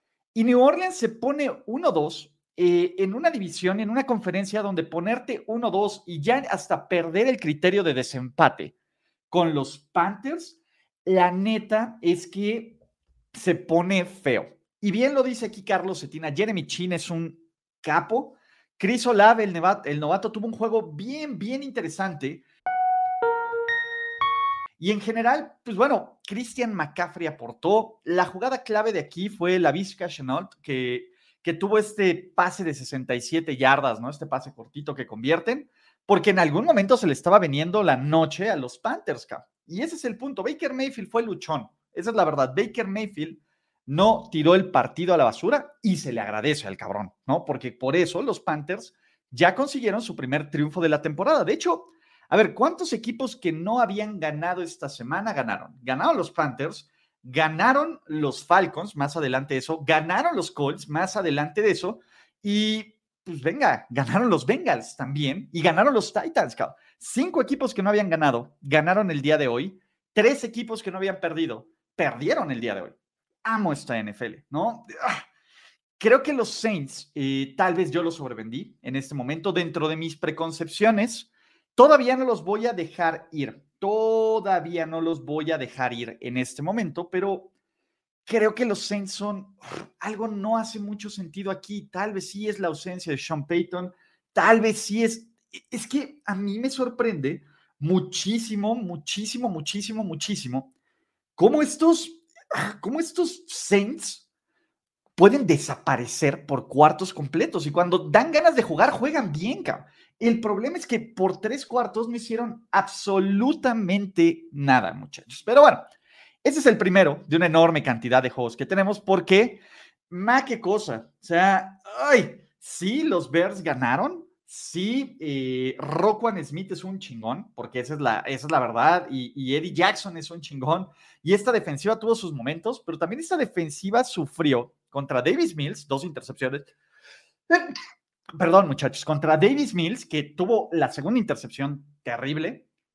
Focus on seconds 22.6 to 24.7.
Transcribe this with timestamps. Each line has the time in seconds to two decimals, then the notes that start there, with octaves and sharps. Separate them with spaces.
22.66 F#5
23.22 A#4
23.68 A#6
24.21 C#6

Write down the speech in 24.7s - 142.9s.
y en general, pues bueno, Christian McCaffrey aportó. La jugada clave de aquí fue la Vizca Chenault, que, que tuvo este pase de 67 yardas, ¿no? Este pase cortito que convierten, porque en algún momento se le estaba veniendo la noche a los Panthers, Y ese es el punto. Baker Mayfield fue luchón. Esa es la verdad. Baker Mayfield no tiró el partido a la basura y se le agradece al cabrón, ¿no? Porque por eso los Panthers ya consiguieron su primer triunfo de la temporada. De hecho, a ver, ¿cuántos equipos que no habían ganado esta semana ganaron? Ganaron los Panthers, ganaron los Falcons, más adelante de eso, ganaron los Colts, más adelante de eso, y pues venga, ganaron los Bengals también y ganaron los Titans. Cinco equipos que no habían ganado, ganaron el día de hoy. Tres equipos que no habían perdido, perdieron el día de hoy. Amo esta NFL, ¿no? Ah, creo que los Saints, eh, tal vez yo los sobrevendí en este momento dentro de mis preconcepciones. Todavía no los voy a dejar ir, todavía no los voy a dejar ir en este momento, pero creo que los Saints son algo no hace mucho sentido aquí. Tal vez sí es la ausencia de Sean Payton, tal vez sí es. Es que a mí me sorprende muchísimo, muchísimo, muchísimo, muchísimo cómo estos, cómo estos Saints pueden desaparecer por cuartos completos y cuando dan ganas de jugar, juegan bien, cabrón. El problema es que por tres cuartos no hicieron absolutamente nada, muchachos. Pero bueno, ese es el primero de una enorme cantidad de juegos que tenemos porque, ma, qué cosa. O sea, ay, sí, los Bears ganaron, Sí, eh, Roquan Smith es un chingón, porque esa es la, esa es la verdad, y, Eddie Jackson es un chingón, y esta defensiva tuvo sus momentos, pero también esta defensiva sufrió contra Davis Mills, dos intercepciones. Perdón, muchachos, contra Davis Mills, que tuvo la segunda intercepción terrible.